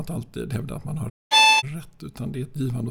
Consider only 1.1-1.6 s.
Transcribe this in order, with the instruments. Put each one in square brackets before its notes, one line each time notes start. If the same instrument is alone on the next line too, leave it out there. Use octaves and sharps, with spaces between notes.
[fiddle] A5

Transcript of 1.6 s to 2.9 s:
rätt, utan det är ett givande